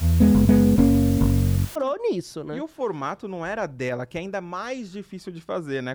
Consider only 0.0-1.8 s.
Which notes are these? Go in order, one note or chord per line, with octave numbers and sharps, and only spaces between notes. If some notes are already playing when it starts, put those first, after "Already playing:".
Already playing: E2
G#3 B3
F#1
G#3 B3
F#1 A#3 C#4
F#1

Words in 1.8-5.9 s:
escorou nisso, né? E o formato não era dela, que é ainda mais difícil de fazer, né?